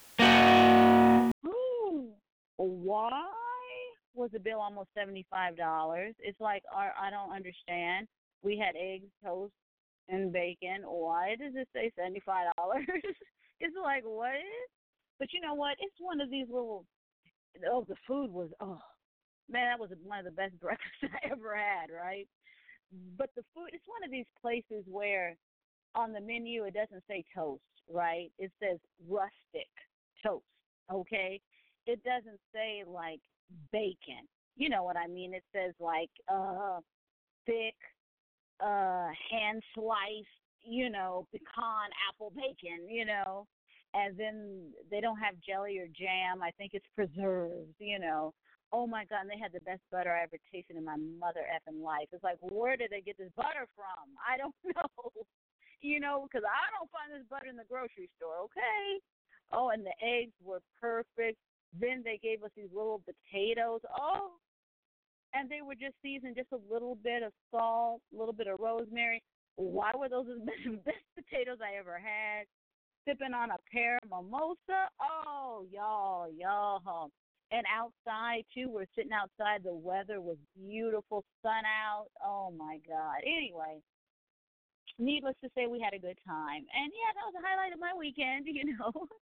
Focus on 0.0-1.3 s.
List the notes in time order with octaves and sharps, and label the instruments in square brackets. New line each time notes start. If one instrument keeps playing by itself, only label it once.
[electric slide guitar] A#3 F#4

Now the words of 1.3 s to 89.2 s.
Ooh, why was the bill almost seventy five dollars? It's like I don't understand. We had eggs, toast, and bacon. Why does it say seventy five dollars? it's like what? But you know what? It's one of these little. Oh, the food was oh man, that was one of the best breakfasts I ever had. Right? But the food, it's one of these places where on the menu it doesn't say toast, right? It says rustic toast. Okay, it doesn't say like bacon. You know what I mean? It says like uh thick, uh hand sliced, you know, pecan apple bacon, you know. And then they don't have jelly or jam. I think it's preserves, you know. Oh my god, and they had the best butter I ever tasted in my mother effing life. It's like, where did they get this butter from? I don't know. you know, because I don't find this butter in the grocery store, okay? Oh, and the eggs were perfect. Then they gave us these little potatoes. Oh, and they were just seasoned just a little bit of salt, a little bit of rosemary. Why were those the best potatoes I ever had? Sipping on a pear mimosa. Oh, y'all, y'all. And outside too, we're sitting outside. The weather was beautiful, sun out. Oh my God. Anyway, needless to say, we had a good time. And yeah, that was the highlight of my weekend, you know,